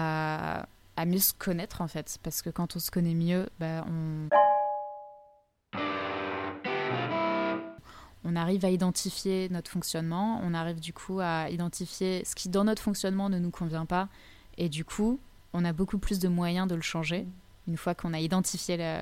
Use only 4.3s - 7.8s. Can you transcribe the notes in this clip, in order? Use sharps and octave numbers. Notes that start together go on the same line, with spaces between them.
D5 E5 G#5 C6
F#2 D4
B3 G4
B1 F4
G2 E4